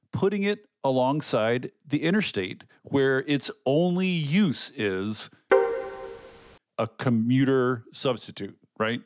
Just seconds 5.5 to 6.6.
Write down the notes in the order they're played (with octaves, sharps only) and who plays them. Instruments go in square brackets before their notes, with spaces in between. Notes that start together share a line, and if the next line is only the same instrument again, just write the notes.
[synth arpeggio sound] G4 A#4 C5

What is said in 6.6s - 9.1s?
a commuter substitute, right?